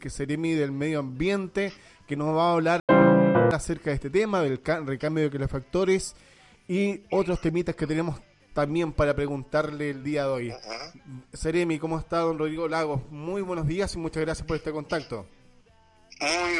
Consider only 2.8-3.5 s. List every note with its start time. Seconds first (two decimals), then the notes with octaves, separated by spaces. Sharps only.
2.89 C#3 E3 G3 C5
3.35 A#2 B4